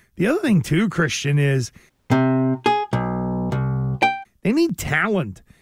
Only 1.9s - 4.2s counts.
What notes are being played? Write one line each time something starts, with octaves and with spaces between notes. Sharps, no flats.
C3
G#4
B1
C2
G5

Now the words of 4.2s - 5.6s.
they need talent.